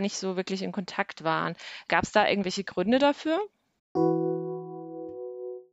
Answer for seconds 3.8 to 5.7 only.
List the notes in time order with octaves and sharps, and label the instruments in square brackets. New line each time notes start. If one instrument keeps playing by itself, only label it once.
[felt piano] E3 [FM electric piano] F#4 B4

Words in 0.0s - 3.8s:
nicht so wirklich in Kontakt waren. Gab es da irgendwelche Gründe dafür?